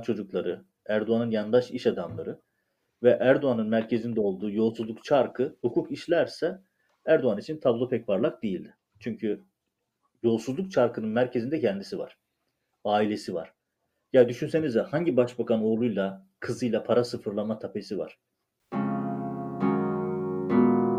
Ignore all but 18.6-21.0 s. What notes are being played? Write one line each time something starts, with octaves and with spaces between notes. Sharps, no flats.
F2 C#3 G#3
F#2 D#3 G#3 C#4
A#2 G#3 B3 F#4